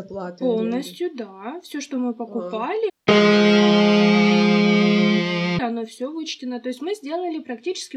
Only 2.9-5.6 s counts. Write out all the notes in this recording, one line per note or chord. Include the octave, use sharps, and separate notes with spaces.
F3 G#3